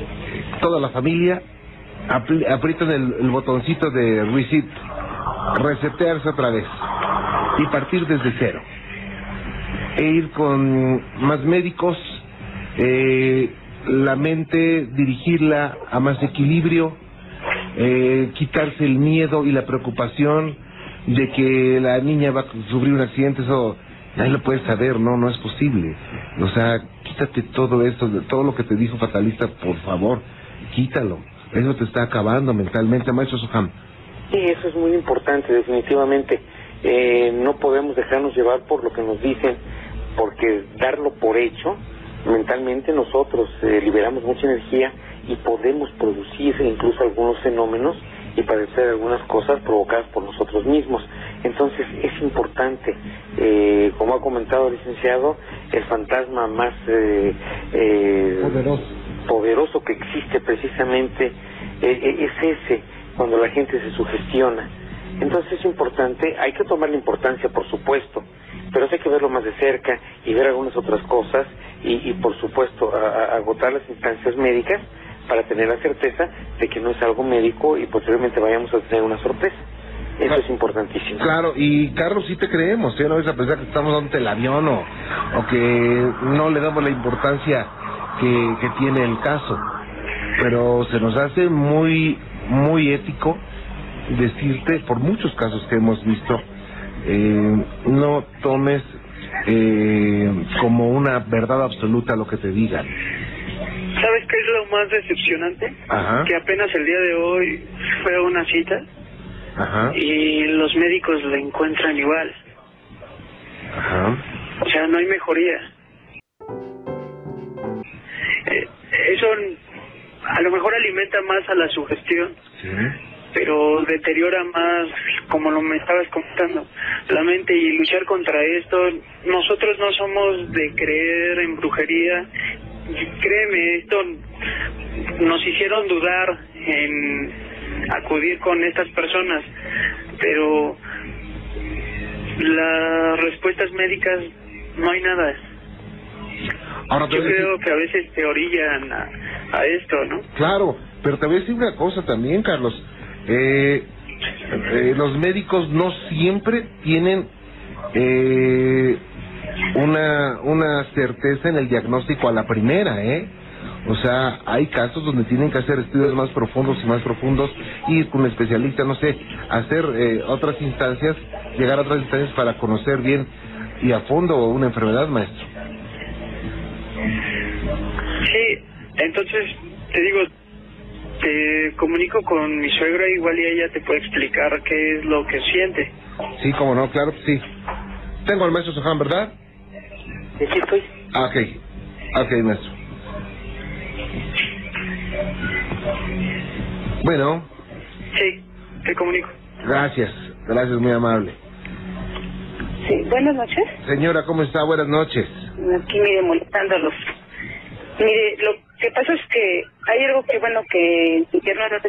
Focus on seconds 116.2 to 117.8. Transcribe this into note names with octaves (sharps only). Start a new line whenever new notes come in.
A4
C2 C3 F#3 G4 B4
D2 D3 G3 B3 A4 C5
D2 C3 F#3 A3
C5
A2 F#3 A3 G4 B4